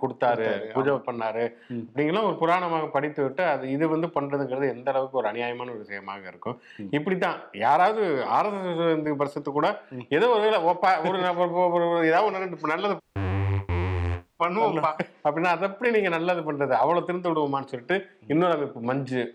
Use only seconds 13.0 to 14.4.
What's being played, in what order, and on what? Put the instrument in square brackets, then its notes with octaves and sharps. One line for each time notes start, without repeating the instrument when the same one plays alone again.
[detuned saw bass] G2
F#2
G2
F2
F#2
F2